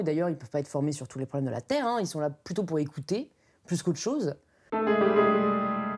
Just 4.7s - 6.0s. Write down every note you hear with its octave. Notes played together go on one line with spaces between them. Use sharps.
A3 A4
G#3 G#4
G3 G4
G#3 G#4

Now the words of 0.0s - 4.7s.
Et d'ailleurs, ils peuvent pas être formés sur tous les problèmes de la Terre. hein. Ils sont là plutôt pour écouter, plus qu'autre chose.